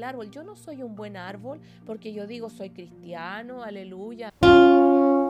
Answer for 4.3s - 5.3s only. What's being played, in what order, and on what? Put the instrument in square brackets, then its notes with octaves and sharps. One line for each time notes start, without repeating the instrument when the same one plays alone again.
[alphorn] C#4 [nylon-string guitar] F4